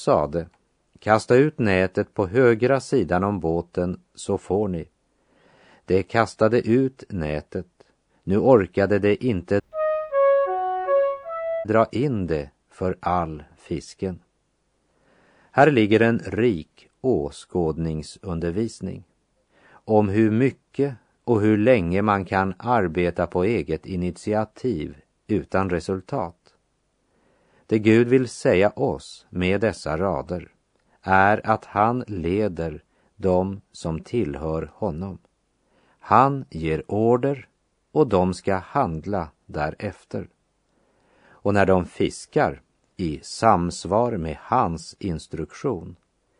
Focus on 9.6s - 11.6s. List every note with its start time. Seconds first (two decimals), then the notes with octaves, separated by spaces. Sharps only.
9.74 D#5
10.11 C#5
10.46 F#4
10.86 C#5
11.25 E5